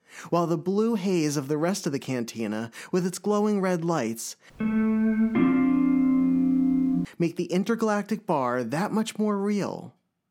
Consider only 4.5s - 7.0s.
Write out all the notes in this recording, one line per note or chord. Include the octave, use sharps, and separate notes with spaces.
A3
F3 C4 D4 F4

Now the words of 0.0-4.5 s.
while the blue haze of the rest of the cantina, with its glowing red lights,